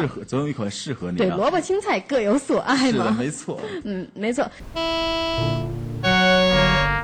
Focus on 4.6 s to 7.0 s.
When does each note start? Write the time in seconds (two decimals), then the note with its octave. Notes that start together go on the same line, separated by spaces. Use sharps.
4.76 E4
5.37 A#2 D3
6.04 F#3 C#5 F#5
6.52 G1 D3 A#3